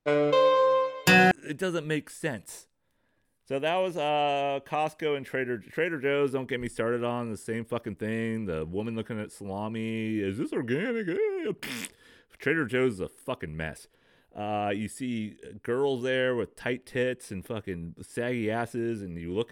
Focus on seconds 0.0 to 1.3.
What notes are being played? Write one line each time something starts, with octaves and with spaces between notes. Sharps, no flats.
D3
C5
B2 F#3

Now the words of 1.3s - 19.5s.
it doesn't make sense. So that was uh, Costco and Trader Trader Joe's. Don't get me started on the same fucking thing. The woman looking at salami. Is this organic? Trader Joe's is a fucking mess. Uh, you see girls there with tight tits and fucking saggy asses, and you look